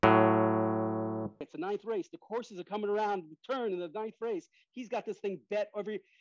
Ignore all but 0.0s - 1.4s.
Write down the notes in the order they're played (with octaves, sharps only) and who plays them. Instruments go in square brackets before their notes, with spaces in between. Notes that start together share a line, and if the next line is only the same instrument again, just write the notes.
[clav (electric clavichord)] A2 F#3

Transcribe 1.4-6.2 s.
It's the ninth race. The horses are coming around the turn in the ninth race. He's got this thing bet every,